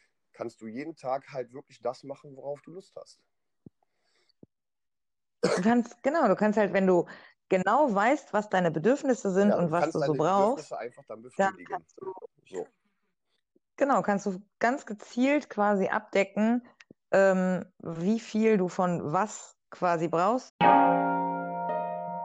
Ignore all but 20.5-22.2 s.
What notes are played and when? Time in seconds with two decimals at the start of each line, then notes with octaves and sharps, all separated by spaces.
20.61 F3 C#4 G4 A#4 D5 F5 G#5
21.69 D#5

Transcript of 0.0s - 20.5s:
kannst du jeden Tag halt wirklich das machen, worauf du Lust hast. Du kannst, genau, du kannst halt, wenn du genau weißt, was deine Bedürfnisse sind Ja, und du was du so brauchst, einfach dann dann befriedigen. kannst du, So. genau, kannst du ganz gezielt quasi abdecken, ähm, wie viel du von was quasi brauchst.